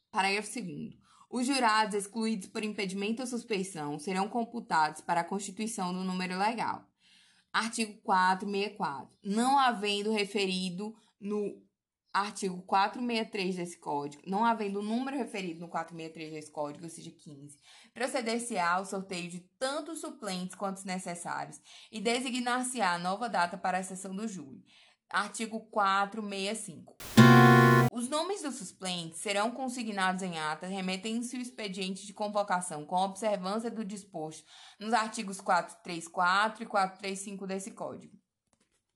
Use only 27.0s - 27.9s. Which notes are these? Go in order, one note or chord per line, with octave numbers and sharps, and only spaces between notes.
C3 A#3 B3 F4 F#4